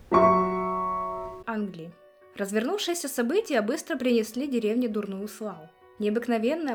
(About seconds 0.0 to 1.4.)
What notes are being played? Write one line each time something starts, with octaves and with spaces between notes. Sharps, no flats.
F#3 E5 C#6